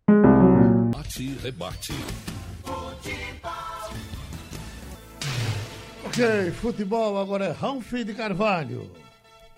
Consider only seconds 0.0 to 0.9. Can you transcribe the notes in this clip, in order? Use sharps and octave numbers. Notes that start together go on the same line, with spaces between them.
G#3
C2
F#3
A#2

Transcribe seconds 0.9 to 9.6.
Bate e rebate. Futebol. Ok, futebol agora é Ralf de Carvalho.